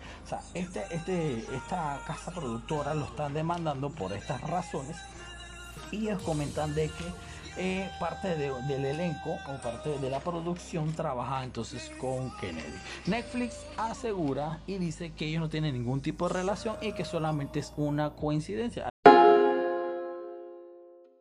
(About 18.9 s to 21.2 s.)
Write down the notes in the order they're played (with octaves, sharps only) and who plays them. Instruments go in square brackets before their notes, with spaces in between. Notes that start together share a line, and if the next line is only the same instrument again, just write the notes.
[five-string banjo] C4 F4 G#4